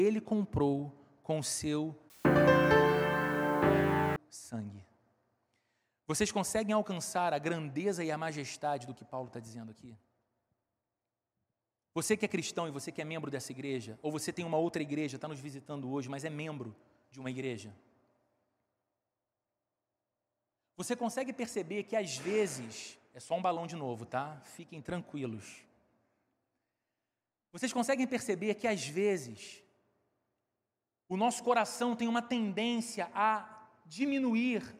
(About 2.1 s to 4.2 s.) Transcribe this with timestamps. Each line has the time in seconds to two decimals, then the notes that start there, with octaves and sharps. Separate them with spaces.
2.25 D2 D3 F3 C4
2.36 D5
2.47 C5
2.71 A4
3.62 F2 D3 G3